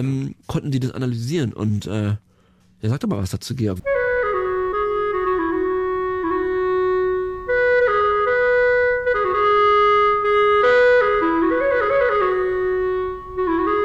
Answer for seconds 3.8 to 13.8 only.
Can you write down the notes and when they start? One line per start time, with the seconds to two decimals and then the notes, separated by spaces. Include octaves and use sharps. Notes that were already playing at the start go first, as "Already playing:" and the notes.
3.86 C#5
3.95 B4
4.23 G#4
4.34 F#4
4.73 G#4
5.13 F#4
5.26 F#4
5.38 E4
5.52 F#4
6.24 E4
6.31 F#4
7.48 B4
7.81 B4
7.88 G#4
8.26 B4
9.06 B4
9.14 G#4
9.25 F#4
9.34 G#4
10.24 G#4
10.63 B4
11.01 G#4
11.22 E4
11.42 F#4
11.51 B4
11.61 C#5
11.71 B4
11.81 G#4
11.90 C#5
12.01 B4
12.10 G#4
12.21 F#4
13.37 F#4
13.47 E4
13.58 F#4
13.67 G#4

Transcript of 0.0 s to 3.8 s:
ähm, konnten die das analysieren. Und äh, ja, sag doch mal was dazu, Georg.